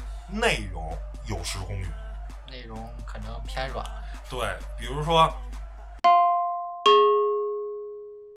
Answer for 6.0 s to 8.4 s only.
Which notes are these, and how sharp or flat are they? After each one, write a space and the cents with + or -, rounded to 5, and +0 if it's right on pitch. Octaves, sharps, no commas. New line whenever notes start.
F5 +0 C6 +0
G#4 +0 C#6 -30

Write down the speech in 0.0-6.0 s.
内容有失公允。内容可能偏软。对，比如说